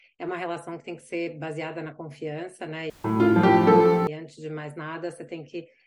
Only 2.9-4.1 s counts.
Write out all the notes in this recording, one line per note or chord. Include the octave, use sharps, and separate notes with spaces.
A2
F4
F3
G4
F3 A4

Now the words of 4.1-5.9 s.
E antes de mais nada, você tem que